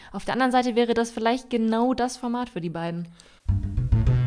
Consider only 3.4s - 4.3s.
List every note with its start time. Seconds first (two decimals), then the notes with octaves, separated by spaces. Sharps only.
3.49 G2
3.63 G2
3.77 B2
3.92 A2
4.07 B2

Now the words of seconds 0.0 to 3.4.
Auf der anderen Seite wäre das vielleicht genau das Format für die beiden.